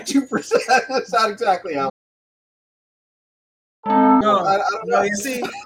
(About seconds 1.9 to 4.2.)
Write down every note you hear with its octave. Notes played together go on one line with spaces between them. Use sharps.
G#3 C4 D#4 A4